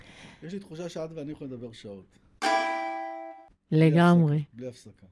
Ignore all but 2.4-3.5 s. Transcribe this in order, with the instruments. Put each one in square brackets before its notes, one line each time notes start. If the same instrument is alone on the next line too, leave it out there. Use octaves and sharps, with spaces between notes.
[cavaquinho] E4 A4 G5 D6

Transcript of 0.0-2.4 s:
יש לי תחושה שאת ואני יכולים לדבר שעות.